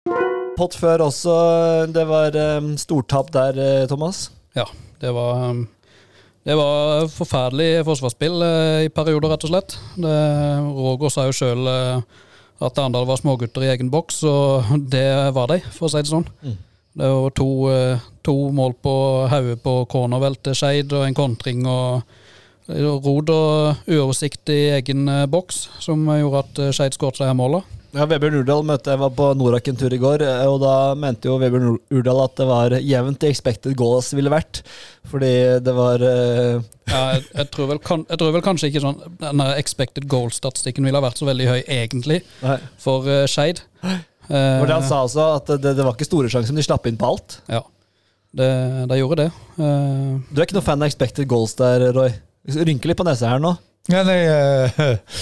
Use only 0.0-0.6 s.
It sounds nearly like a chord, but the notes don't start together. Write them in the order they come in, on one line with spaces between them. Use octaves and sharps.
F4 A#4 B4 F#4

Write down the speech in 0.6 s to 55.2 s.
fått før også. Det var um, stortap der, eh, Thomas. Ja, det var um, Det var forferdelig forsvarsspill eh, i perioder, rett og slett. Det, Roger sa jo sjøl at Arendal var smågutter i egen boks, og det var de, for å si det sånn. Det var to, eh, to mål på hodet på cornervel til Skeid, og en kontring og rot og uoversikt i egen eh, boks, som gjorde at eh, Skeid skåret seg her målet. Ja, Vebjørn Urdal møtte jeg var på Norak en tur i går, eh, og da mente jo Vebjørn Urdal at det var jevnt i expected goals ville vært. Fordi det var uh... Ja, jeg, jeg, tror vel kan, jeg tror vel kanskje ikke sånn den expected goal-statistikken ville ha vært så veldig høy, egentlig, Nei. for uh, Skeid. Var det han sa også, at det, det var ikke store sjanser, men de slapp inn på alt. Ja, det, de gjorde det. Uh... Du er ikke noen fan av expected goals der, Roy? Rynker litt på nesa her nå. Ja, nei, eh,